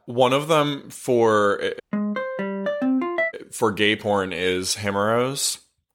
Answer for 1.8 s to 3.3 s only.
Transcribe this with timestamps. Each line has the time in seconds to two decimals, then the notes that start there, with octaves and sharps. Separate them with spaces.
1.93 G#3
2.16 C5
2.39 G3
2.66 D5
2.82 C4
3.01 F4
3.18 E5